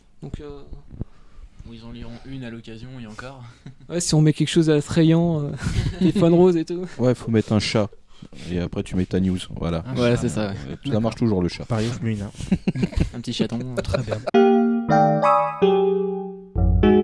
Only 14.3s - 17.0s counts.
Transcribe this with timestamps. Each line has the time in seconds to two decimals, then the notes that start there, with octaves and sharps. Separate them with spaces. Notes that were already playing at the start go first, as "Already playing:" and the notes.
14.34 A#3 G4 F5
14.89 D#3 A3 D5 F5 G5
15.22 D5 G#5 B5 C#6 D#6 E6
15.62 F#3 G4 G#4
16.56 G#1 F2
16.83 G#3 D#4 F#4 G#4